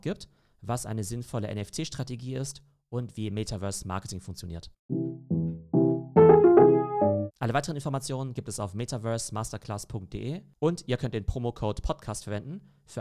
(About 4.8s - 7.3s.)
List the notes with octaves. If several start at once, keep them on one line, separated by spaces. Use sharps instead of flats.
C3 E3
E2
C3 E3
E2 A4
G#4
F4
C3 E3 G#4
G#2 D5